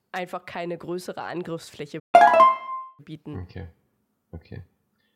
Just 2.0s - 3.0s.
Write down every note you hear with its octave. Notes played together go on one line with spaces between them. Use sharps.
F5
G#5
B5
E5
C6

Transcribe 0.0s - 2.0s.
einfach keine größere Angriffsfläche